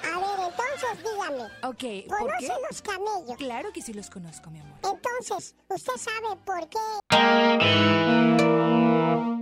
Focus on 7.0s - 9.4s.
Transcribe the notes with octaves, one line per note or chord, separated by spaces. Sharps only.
G#3 A#3 G4 A#4
G#2 E3 C#7
A#3
D5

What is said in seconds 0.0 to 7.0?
A ver, entonces dígame. Ok, ¿por ¿Conoce qué? los camellos? Claro que sí los conozco, mi amor. Entonces, ¿usted sabe por qué